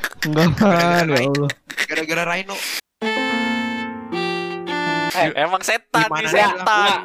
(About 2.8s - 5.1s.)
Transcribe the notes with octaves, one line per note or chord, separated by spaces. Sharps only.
A3 A4
C4
A#3
A#3
F3 G4
F3 D4
E3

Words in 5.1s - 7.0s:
Emang setan nih dia setan.